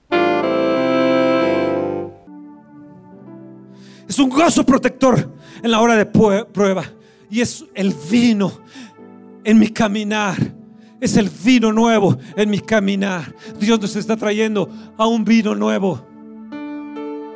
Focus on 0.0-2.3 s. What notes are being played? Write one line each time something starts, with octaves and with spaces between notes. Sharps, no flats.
A2 E3 G3 D4 F4
C4 E4
C3 F3
G2 D3 F3